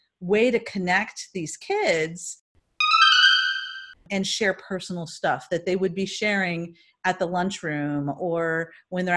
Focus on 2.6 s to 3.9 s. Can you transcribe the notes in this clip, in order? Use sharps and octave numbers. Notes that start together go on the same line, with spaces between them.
D#6
E6
G6
F#6
G6